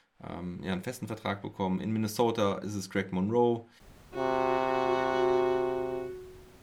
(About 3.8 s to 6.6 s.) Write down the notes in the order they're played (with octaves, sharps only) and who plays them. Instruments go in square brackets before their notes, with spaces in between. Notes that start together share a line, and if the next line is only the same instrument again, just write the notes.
[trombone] C3 [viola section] F#4